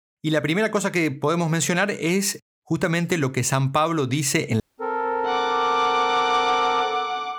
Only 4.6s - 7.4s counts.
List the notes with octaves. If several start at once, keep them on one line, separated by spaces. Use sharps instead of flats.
C4 A4 A#4
F#5 D6